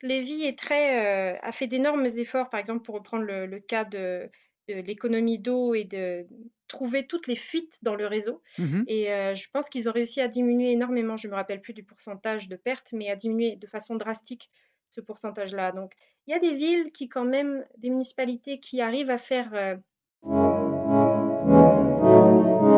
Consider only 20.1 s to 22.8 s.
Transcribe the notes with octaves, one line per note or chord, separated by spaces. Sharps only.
F#2 C#3 G#3 C#4 E4
A2 G#3 C#4 E4
D#2 C#3 E3 G#3 C#4
A2 F#3 A3 D#4
C#3 G#3 D#4